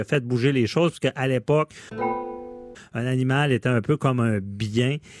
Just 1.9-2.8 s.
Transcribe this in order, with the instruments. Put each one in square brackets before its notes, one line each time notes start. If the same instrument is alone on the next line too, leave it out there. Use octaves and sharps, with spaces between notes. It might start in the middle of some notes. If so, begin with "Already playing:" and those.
[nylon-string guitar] A3
[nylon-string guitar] B3 [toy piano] F4 A4 C5 G5 B5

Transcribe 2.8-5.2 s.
un animal était un peu comme un bien.